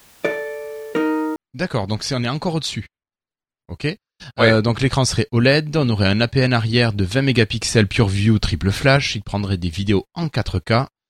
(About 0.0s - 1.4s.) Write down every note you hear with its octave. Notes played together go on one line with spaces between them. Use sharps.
A4 D5
D#4 A#4